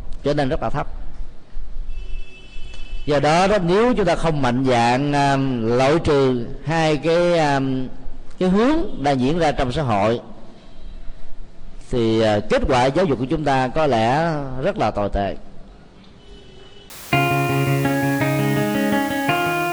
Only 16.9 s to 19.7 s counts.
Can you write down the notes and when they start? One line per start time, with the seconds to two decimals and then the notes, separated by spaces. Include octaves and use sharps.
17.13 C#3 F4
17.31 C#3
17.49 C#3
17.67 C#3
17.85 C#4
18.03 C#3
18.21 C#3 D#4
18.39 G#3
18.57 G#3
18.75 C#4
18.92 C#4
19.10 C#4
19.28 D#3 F4
19.46 D#3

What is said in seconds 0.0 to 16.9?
trở nên rất là thấp. Do đó đó nếu chúng ta không mạnh dạng um, loại trừ hai cái um, cái hướng đang diễn ra trong xã hội thì uh, kết quả giáo dục của chúng ta có lẽ rất là tồi tệ